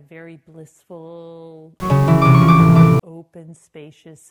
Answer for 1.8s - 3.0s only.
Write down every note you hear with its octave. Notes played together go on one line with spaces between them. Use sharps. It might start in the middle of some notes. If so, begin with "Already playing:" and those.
Already playing: F#3 C#6
C#3
E3
C3 D6
C#6
F3
D6
A2
E3 D6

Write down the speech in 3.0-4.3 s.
open, spacious